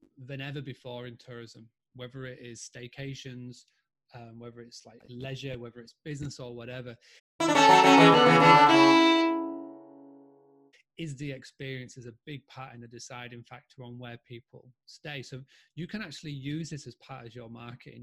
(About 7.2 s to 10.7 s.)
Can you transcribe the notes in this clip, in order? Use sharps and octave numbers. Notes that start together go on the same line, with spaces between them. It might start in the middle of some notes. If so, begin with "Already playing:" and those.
E4
D4
A3 C#4 A4
F#3 A3
F#3 A3 C#4
E3 G#3
D3 B3
C#3 E3
C#3 E3 D4
D3
C#3 E4